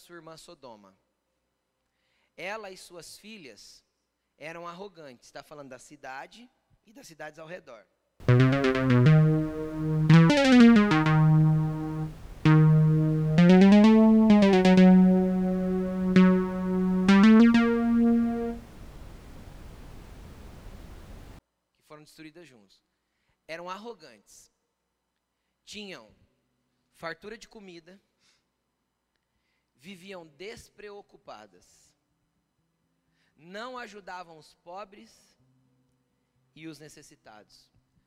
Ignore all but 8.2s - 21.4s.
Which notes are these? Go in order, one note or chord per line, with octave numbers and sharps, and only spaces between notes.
B2
C3
C#3
C3
C3
B2
D#3
D#3
E3
D4
C#4
C4
B3
A#3
G#3
D#3
D#3
D#3
F3
F#3
G3
G#3
A3
G#3
G3
F#3
F#3
F#3
F#3
G3
A3
A#3
A#3